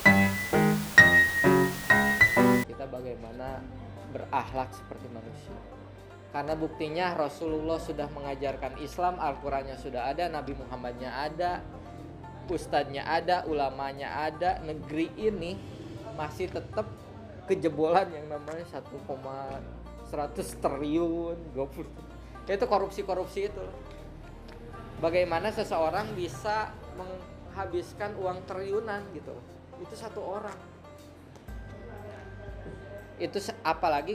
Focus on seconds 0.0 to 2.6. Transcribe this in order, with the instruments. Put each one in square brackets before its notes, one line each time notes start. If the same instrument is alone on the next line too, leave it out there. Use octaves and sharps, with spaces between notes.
[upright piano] G2 B6
D#3 G#3
F2 A#6
C#3 F#3
C#2 A#6
B6
B2 G3 B3